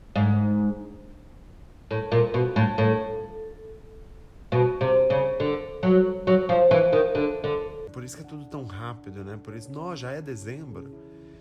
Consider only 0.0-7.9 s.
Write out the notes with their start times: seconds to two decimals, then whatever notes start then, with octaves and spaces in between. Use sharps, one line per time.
0.16 G#2
1.91 A2
2.12 A#2
2.34 B2
2.56 A2
2.78 A2
4.52 B2
4.81 C3
5.10 C#3
5.40 D3
5.83 F#3
6.27 F#3
6.49 F3
6.71 E3
6.93 D#3
7.15 D3
7.44 D3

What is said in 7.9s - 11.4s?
Por isso que é tudo tão rápido, né? Por isso, nós já é dezembro.